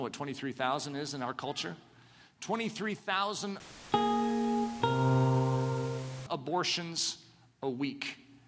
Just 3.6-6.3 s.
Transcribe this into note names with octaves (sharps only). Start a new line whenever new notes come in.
A#3 G#4
C3 A#4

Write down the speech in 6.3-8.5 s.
abortions a week